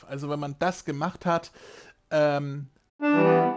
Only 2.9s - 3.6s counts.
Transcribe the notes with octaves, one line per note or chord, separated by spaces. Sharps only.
D4
E3 G3
B3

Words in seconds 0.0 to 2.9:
Also wenn man das gemacht hat, ähm,